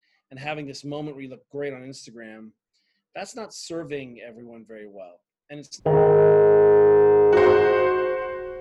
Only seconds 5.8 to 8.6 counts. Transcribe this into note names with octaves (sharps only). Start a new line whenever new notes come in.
G#2 D#3
F#4 C5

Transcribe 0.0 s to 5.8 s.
and having this moment where you look great on Instagram, that's not serving everyone very well. And it's